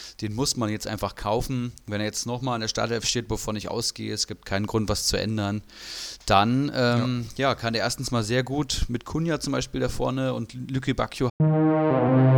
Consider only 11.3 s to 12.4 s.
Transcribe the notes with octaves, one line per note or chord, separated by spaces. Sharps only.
D#3
C3
B2
C3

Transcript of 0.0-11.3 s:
den muss man jetzt einfach kaufen. Wenn er jetzt nochmal an der Startelf steht, wovon ich ausgehe, es gibt keinen Grund, was zu ändern, dann ähm, ja. ja. kann der erstens mal sehr gut mit Kunja zum Beispiel da vorne und Lücke Bacchio